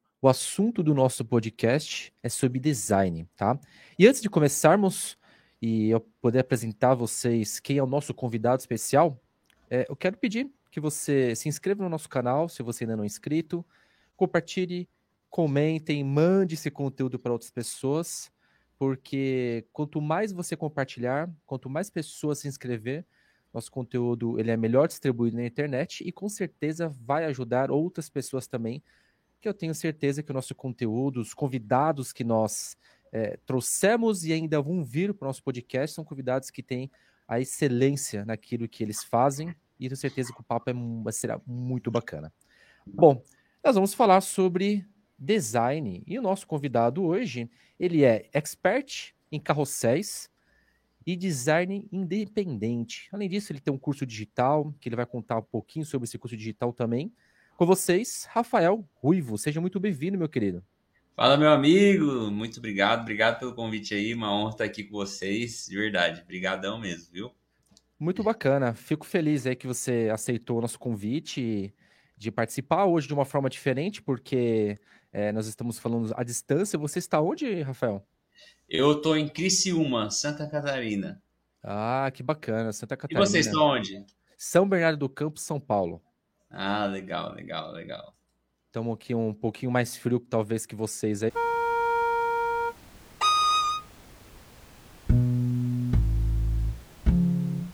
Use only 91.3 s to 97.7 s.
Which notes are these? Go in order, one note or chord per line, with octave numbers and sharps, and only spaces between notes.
A#4
D#6
B2
A1
C#3 F3